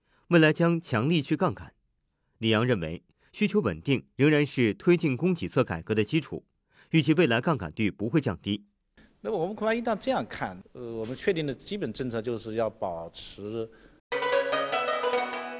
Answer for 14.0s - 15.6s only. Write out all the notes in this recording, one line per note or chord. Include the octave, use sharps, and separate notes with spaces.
C#3 B4
B4
C#3 C#5
C#3 D#5
B3 E5
D#5
E3
B4
B3 F#4
E3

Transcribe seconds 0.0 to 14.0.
未来将强力去杠杆？李阳认为，需求稳定仍然是推进供给侧改革的基础，预计未来杠杆率不会降低。那么我们恐怕应当这样看，呃，我们确定的基本政策就是要保持